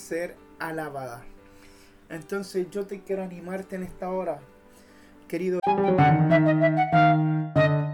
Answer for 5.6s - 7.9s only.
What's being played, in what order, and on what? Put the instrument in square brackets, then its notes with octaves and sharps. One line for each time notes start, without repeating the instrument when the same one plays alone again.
[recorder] G5
[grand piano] G3 [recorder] G#5
[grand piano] G3
[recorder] G5
[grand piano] F#3
[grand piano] D3 [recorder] F#5
[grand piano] D#3
D#3
[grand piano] D#3 [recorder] E5
[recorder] D#5
E5
F#5
[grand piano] D#3 [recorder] F5
[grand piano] D3 [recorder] D#5